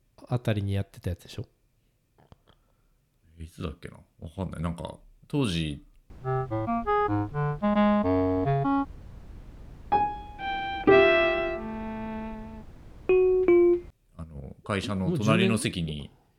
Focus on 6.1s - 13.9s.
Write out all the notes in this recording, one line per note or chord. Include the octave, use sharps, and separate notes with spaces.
C3
A2
A#3
G#4
G#2
D3
G#3
G#3
F#2
C#3
C#4
G#5
G5
F4 G4 E5
A3
F#4
F4